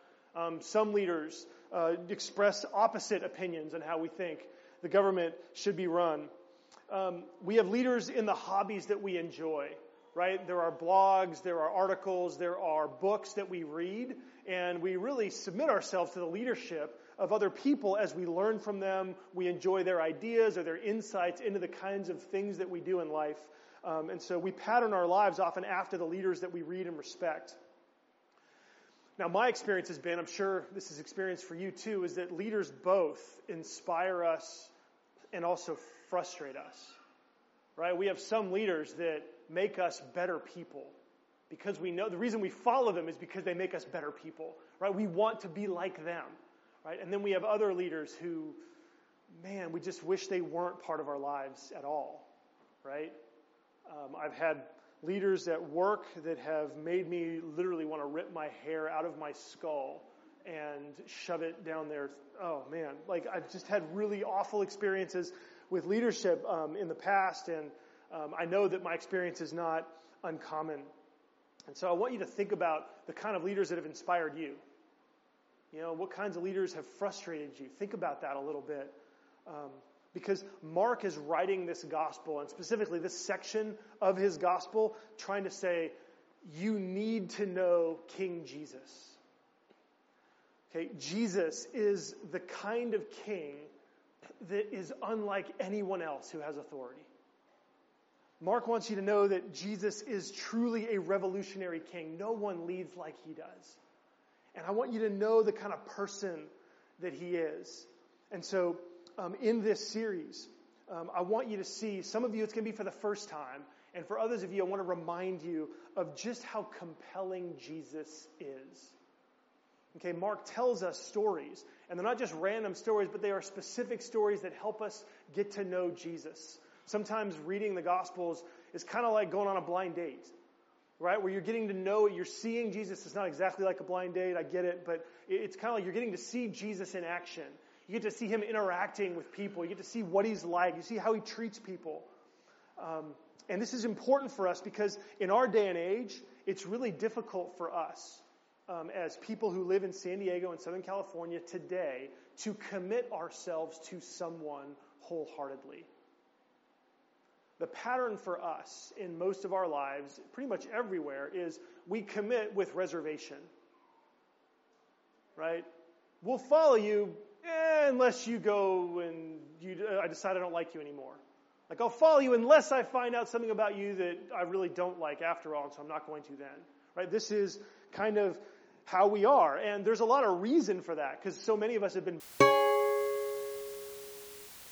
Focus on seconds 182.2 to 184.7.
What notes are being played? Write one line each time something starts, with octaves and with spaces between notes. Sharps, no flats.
G#4 C#5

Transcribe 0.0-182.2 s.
Um, some leaders uh, express opposite opinions on how we think the government should be run. Um, we have leaders in the hobbies that we enjoy right? There are blogs, there are articles, there are books that we read, and we really submit ourselves to the leadership of other people as we learn from them. We enjoy their ideas or their insights into the kinds of things that we do in life. Um, and so we pattern our lives often after the leaders that we read and respect. Now, my experience has been, I'm sure this is experience for you too, is that leaders both inspire us and also frustrate us. Right? We have some leaders that make us better people. Because we know the reason we follow them is because they make us better people, right? We want to be like them, right? And then we have other leaders who, man, we just wish they weren't part of our lives at all, right? Um, I've had leaders at work that have made me literally want to rip my hair out of my skull and shove it down there. Oh man, like I've just had really awful experiences with leadership um, in the past, and um, I know that my experience is not uncommon. And so I want you to think about the kind of leaders that have inspired you. You know, what kinds of leaders have frustrated you? Think about that a little bit. Um, because Mark is writing this gospel, and specifically this section of his gospel, trying to say, you need to know King Jesus. Okay, Jesus is the kind of king that is unlike anyone else who has authority. Mark wants you to know that Jesus is truly a revolutionary king. No one leads like he does. And I want you to know the kind of person that he is. And so, um, in this series, um, I want you to see, some of you it's going to be for the first time, and for others of you, I want to remind you of just how compelling Jesus is. Okay, Mark tells us stories, and they're not just random stories, but they are specific stories that help us get to know Jesus. Sometimes reading the Gospels is kind of like going on a blind date, right? Where you're getting to know, you're seeing Jesus. It's not exactly like a blind date, I get it, but it's kind of like you're getting to see Jesus in action. You get to see him interacting with people. You get to see what he's like. You see how he treats people. Um, and this is important for us because in our day and age, it's really difficult for us um, as people who live in San Diego and Southern California today to commit ourselves to someone wholeheartedly the pattern for us in most of our lives, pretty much everywhere, is we commit with reservation. Right? We'll follow you eh, unless you go and you, uh, I decide I don't like you anymore. Like, I'll follow you unless I find out something about you that I really don't like after all, and so I'm not going to then. Right? This is kind of how we are. And there's a lot of reason for that, because so many of us have been